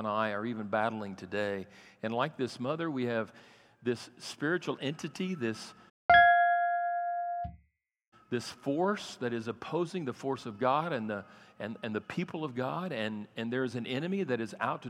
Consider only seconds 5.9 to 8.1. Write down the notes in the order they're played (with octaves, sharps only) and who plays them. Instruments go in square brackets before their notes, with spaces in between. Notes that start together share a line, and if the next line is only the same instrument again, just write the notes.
[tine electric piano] F5 G#6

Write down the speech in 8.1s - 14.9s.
this force that is opposing the force of God and the, and, and the people of God, and, and there's an enemy that is out to